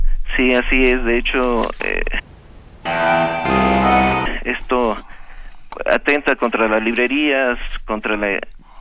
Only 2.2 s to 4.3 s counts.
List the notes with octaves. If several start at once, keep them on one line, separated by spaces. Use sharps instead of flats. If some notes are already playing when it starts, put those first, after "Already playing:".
E2 G5 A5
C2 F4 G#4
B3 A4 D#5 F#5 A#5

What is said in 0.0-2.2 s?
Sí, así es. De hecho, eh,